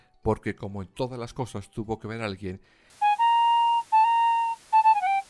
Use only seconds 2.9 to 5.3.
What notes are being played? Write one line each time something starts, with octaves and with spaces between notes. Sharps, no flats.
G#5
A#5
A5
A#5
A5
A5
G#5
F#5
G5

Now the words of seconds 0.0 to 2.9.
porque como en todas las cosas tuvo que ver alguien